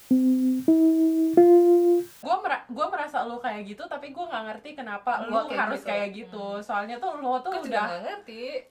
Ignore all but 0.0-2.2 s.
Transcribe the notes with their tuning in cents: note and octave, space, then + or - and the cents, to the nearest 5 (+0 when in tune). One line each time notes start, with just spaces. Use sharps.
C4 -30
E4 -40
F4 -5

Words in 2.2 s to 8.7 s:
gue gua merasa lo kayak gitu tapi gue nggak ngerti kenapa lo harus gitu. kayak gitu soalnya tuh lo tuh juga udah ngerti.